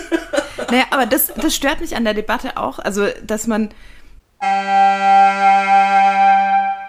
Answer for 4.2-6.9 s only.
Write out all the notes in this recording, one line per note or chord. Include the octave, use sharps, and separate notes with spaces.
G3 G5